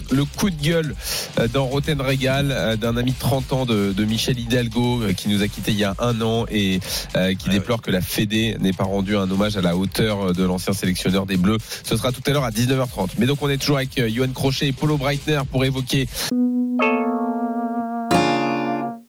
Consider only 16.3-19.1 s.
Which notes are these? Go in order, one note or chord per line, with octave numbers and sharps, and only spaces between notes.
B3
A#3 A4 C#5 D#5
C#3 D4 F4 F5 G#5